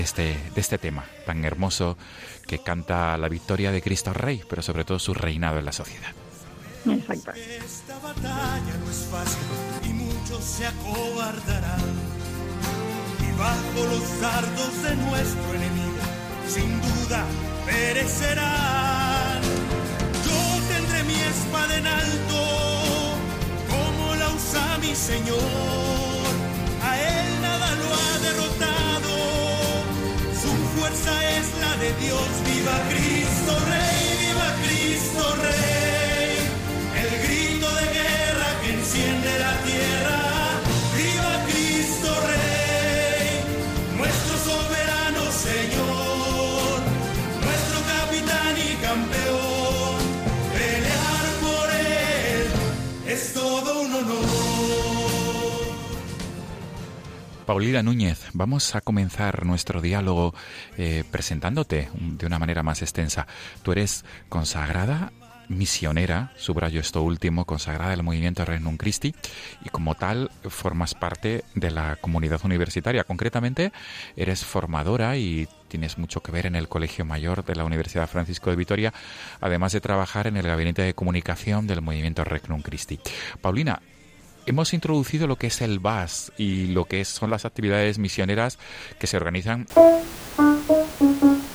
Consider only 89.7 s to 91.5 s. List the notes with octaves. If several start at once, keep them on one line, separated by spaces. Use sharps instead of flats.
E4
D4
D#4
C#4
C#4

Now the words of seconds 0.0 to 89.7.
este, de este tema tan hermoso que canta la victoria de Cristo Rey, pero sobre todo su reinado en la sociedad. Exacto. Esta batalla no es fácil y muchos se acobardarán. Y bajo los dardos de nuestro enemigo, sin duda perecerán. Mi espada en alto, como la usa mi Señor. A él nada lo ha derrotado, su fuerza es la de Dios. Viva Cristo Rey, viva Cristo Rey. El grito es todo un honor. Paulina Núñez, vamos a comenzar nuestro diálogo eh, presentándote de una manera más extensa. Tú eres consagrada misionera, subrayo esto último, consagrada al movimiento Regnum Christi y como tal formas parte de la comunidad universitaria. Concretamente, eres formadora y tienes mucho que ver en el Colegio Mayor de la Universidad Francisco de Vitoria, además de trabajar en el Gabinete de Comunicación del movimiento Regnum Christi. Paulina, Hemos introducido lo que es el VAS y lo que son las actividades misioneras que se organizan